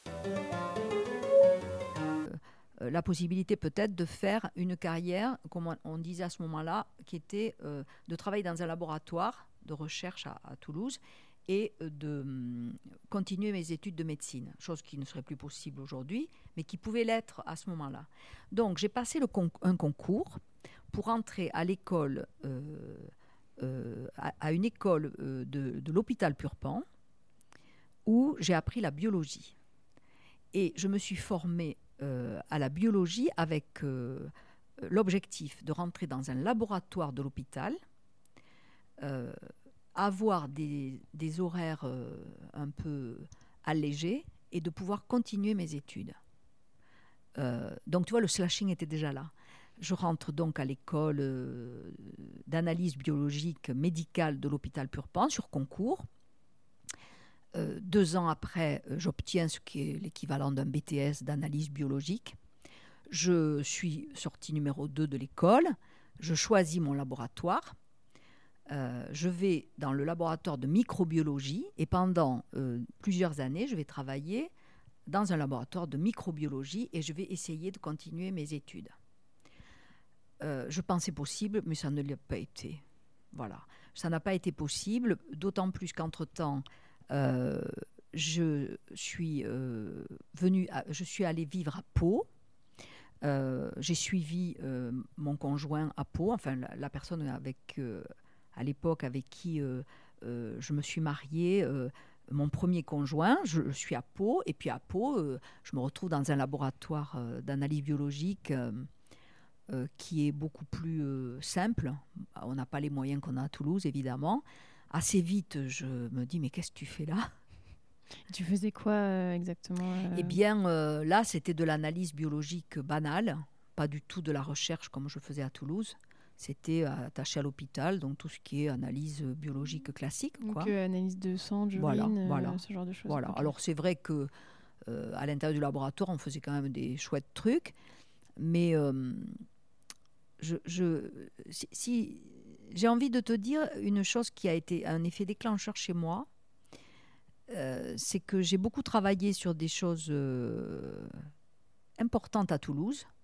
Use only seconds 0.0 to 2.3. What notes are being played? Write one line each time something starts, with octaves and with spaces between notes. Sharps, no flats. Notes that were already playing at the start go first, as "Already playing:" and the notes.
E2
G3
D4
F3
A3
G#4
B3
C#5
F#3
F#2
C5
D#3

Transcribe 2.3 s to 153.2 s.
euh, la possibilité peut-être de faire une carrière, comme on disait à ce moment-là, qui était euh, de travailler dans un laboratoire de recherche à, Toulouse et euh, de hum, continuer mes études de médecine, chose qui ne serait plus possible aujourd'hui, mais qui pouvait l'être à ce moment-là. Donc j'ai passé un concours pour entrer à l'école, à, une école de, de l'hôpital Purpan, où j'ai appris la biologie. Et je me suis formée euh, à la biologie avec euh, l'objectif de rentrer dans un laboratoire de l'hôpital, euh, avoir des, horaires un peu allégés et de pouvoir continuer mes études. donc tu vois, le slashing était déjà là. Je rentre donc à l'école d'analyse biologique médicale de l'hôpital Purpan sur concours. Euh, deux ans après, euh, j'obtiens ce qui est l'équivalent d'un BTS d'analyse biologique. Je suis sortie numéro 2 de l'école. Je choisis mon laboratoire. Euh, je vais dans le laboratoire de microbiologie et pendant plusieurs années, je vais travailler dans un laboratoire de microbiologie et je vais essayer de continuer mes études. je pensais possible, mais ça ne l'a pas été. Voilà, ça n'a pas été possible, d'autant plus qu'entre-temps, euh, je suis euh, venue, je suis allée vivre à Pau. Euh, j'ai suivi mon conjoint à Pau, enfin la, personne avec, à l'époque avec qui je me suis mariée, mon premier conjoint, je, suis à Pau, et puis à Pau, je me retrouve dans un laboratoire d'analyse biologique qui est beaucoup plus simple. On n'a pas les moyens qu'on a à Toulouse, évidemment assez vite, je me dis, mais qu'est-ce que tu fais là? Tu faisais quoi euh, exactement euh? Eh bien, euh, là, c'était de l'analyse biologique banale, pas du tout de la recherche comme je faisais à Toulouse. C'était attaché à l'hôpital, donc tout ce qui est analyse biologique classique. Donc analyse de sang, d'urine, voilà, ce genre de choses. Voilà. Alors c'est vrai que à l'intérieur du laboratoire, on faisait quand même des chouettes trucs, mais je, je, si, j'ai envie de te dire une chose qui a été un effet déclencheur chez moi. Euh, c'est que j'ai beaucoup travaillé sur des choses euh, importantes à Toulouse.